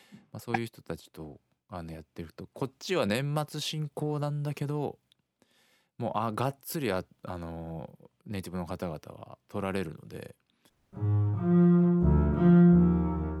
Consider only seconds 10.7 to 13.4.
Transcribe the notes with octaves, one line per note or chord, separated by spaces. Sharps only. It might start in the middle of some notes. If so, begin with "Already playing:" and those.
G#2
F3
D2
F3
D#2